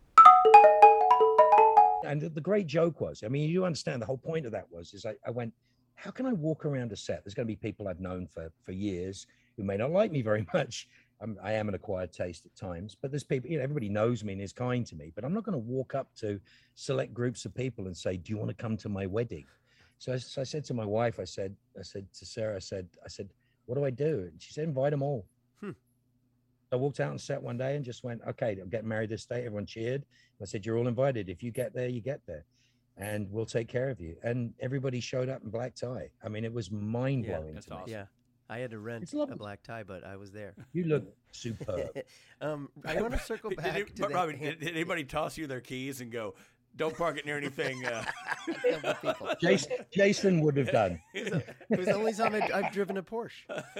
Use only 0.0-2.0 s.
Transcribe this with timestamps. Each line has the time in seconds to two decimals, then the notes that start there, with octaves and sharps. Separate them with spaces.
0.18 E6
0.25 F#5 D#6
0.45 A4
0.54 G#5
0.64 D#5
0.82 A4 G#5
1.01 F#5
1.11 B5
1.20 A4
1.38 D#5 B5
1.52 G#5
1.58 A4 A5
1.77 F#5 G#5